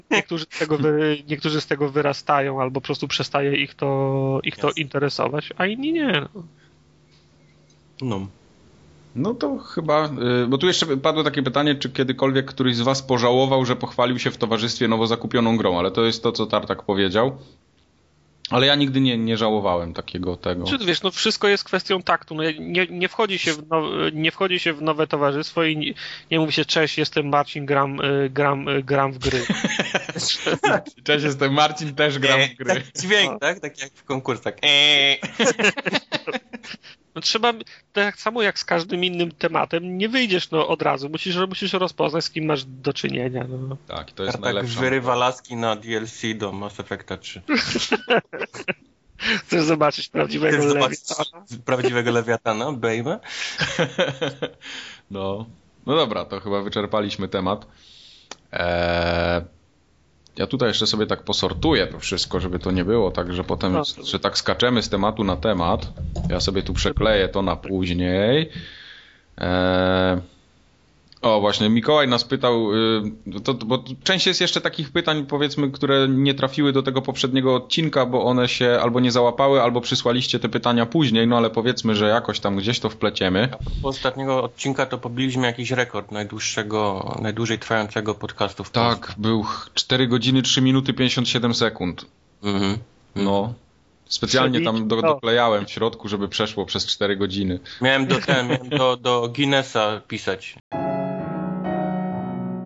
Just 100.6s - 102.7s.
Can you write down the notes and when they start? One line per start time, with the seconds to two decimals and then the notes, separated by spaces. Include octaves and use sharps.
100.72 D#2 C#3 F#3 E5 G#5
101.18 E2 D#3 F#3
101.64 D#2 D#3 F#3 D#5 F#5
102.11 C#2 B2 F#3